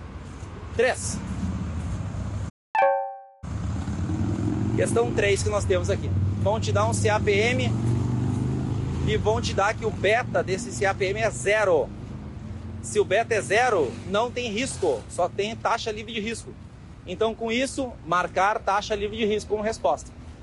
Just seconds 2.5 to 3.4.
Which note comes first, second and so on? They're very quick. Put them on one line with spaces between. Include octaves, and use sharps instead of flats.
A5 G5 C#5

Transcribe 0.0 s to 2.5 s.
3.